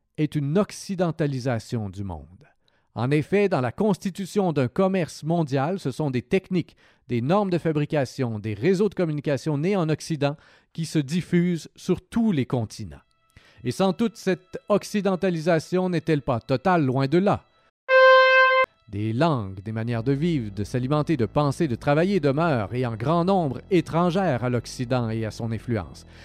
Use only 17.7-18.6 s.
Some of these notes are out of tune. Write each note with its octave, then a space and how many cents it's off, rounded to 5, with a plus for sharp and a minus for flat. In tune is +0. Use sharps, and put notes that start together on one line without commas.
C5 -5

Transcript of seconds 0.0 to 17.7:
est une occidentalisation du monde. En effet, dans la constitution d'un commerce mondial, ce sont des techniques, des normes de fabrication, des réseaux de communication nés en Occident qui se diffusent sur tous les continents. Et sans doute cette occidentalisation n'est-elle pas totale, loin de là.